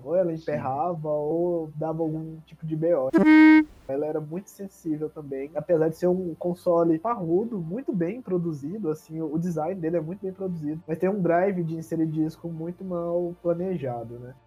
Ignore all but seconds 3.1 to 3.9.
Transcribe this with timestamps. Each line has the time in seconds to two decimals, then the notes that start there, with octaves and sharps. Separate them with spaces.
3.13 E4
3.19 G3
3.24 D#4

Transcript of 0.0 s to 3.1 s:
Ou ela emperrava, Sim. ou dava algum tipo de BO.